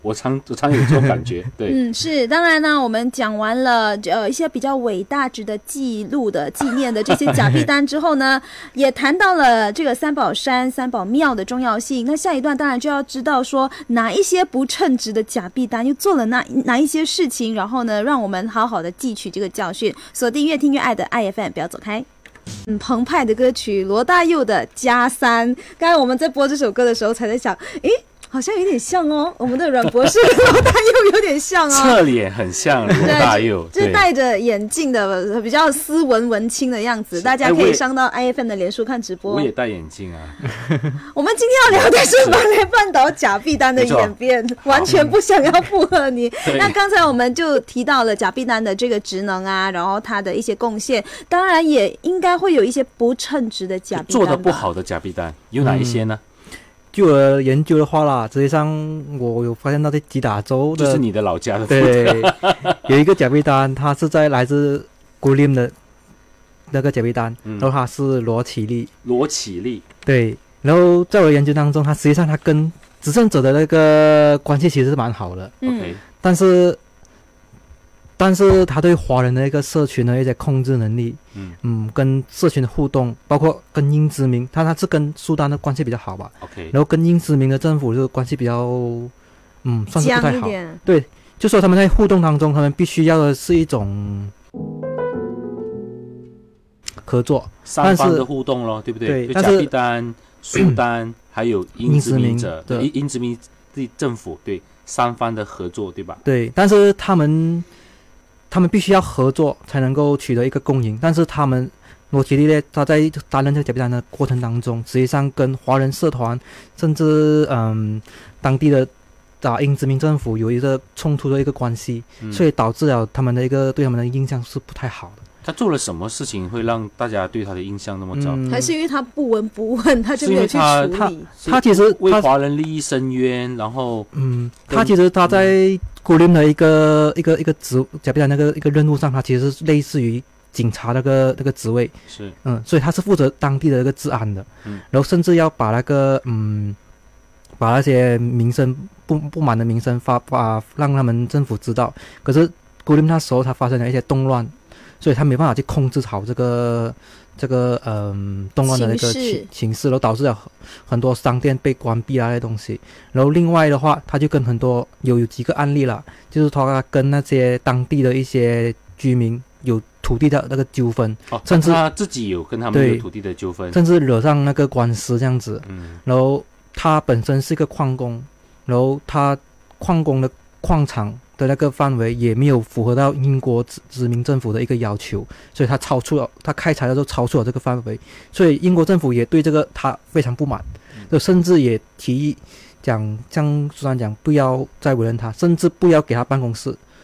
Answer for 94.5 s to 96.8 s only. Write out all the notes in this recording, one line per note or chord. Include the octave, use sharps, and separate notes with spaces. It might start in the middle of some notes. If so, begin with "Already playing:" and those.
D#3 G#3 B3
C5
B4
A#2 F#3 B3 A4
G#4
A4
B2 G#3 B3